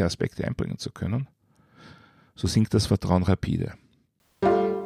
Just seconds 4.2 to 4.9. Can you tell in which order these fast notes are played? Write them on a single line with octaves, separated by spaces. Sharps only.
G3 F4 A3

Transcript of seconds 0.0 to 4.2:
Aspekte einbringen zu können, so sinkt das Vertrauen rapide.